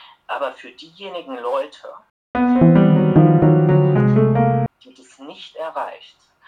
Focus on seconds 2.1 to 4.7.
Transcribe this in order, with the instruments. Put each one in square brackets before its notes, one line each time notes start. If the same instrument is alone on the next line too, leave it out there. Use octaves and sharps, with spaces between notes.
[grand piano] B3
C4
[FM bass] E3
[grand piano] G3
[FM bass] D#3
[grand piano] F#3
[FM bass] D#3 [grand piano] F3
[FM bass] D#3 [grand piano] F#3
[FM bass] D3 [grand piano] F#3
[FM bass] C3 [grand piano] G#3
[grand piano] A3
A#3